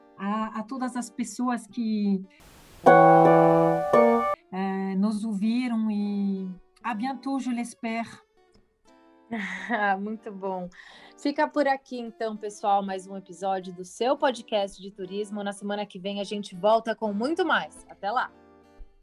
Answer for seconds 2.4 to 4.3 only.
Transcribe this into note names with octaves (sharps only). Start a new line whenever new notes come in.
E3 C#5 F#5 G5
D5
A#3 D5 C#6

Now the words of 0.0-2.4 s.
a, a todas as pessoas que